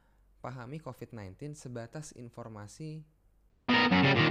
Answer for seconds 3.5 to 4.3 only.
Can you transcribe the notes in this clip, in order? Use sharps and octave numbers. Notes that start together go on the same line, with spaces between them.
B2 A#4
F#2
C#3 G3
A#2 D#3